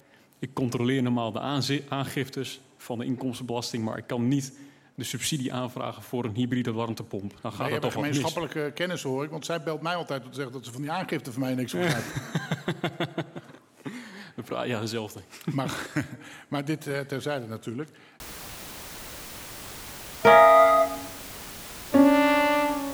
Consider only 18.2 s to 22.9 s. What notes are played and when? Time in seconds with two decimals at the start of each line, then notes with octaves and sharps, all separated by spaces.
20.25 C#4 A#4 E5 F5 D#6
21.94 C#4 D4